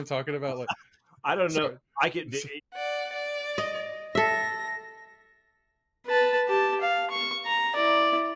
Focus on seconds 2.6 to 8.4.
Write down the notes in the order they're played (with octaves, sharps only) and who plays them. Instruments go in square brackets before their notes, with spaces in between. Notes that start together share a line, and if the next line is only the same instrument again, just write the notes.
[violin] D5 F#5
D5
[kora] D#5
[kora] A4 E5 [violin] A#6
[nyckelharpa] B4 A5
G4 A5
F5
C#6
A#5
E4 D5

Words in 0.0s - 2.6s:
I'm talking about? Like, I don't know. So- I can. so-